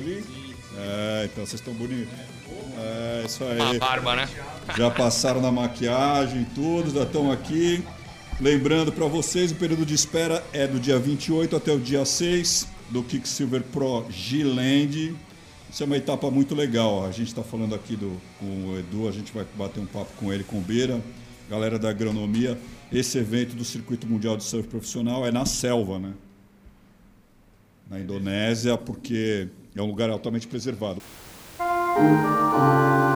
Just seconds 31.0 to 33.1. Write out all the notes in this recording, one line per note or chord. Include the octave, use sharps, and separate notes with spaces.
F4 F5
D#3 A3 G#4 G5 A#5
D5 A#5
C#3 D4 F4 G4 A4 F#6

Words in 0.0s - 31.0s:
ali? É, então vocês estão bonitos. É, isso aí. Uma barba, né? Já passaram na maquiagem, tudo, já estão aqui. Lembrando para vocês, o período de espera é do dia 28 até o dia 6 do Kicksilver Pro G-Land. Isso é uma etapa muito legal. A gente está falando aqui do, com o Edu, a gente vai bater um papo com ele, com o Beira, galera da agronomia. Esse evento do Circuito Mundial de Surf Profissional é na selva, né? Na Indonésia, porque é um lugar altamente preservado.